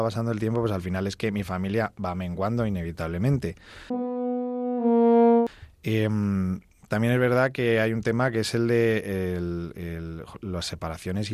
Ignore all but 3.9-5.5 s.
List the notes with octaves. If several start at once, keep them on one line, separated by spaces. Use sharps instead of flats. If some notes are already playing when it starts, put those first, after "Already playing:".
Already playing: B3
A#3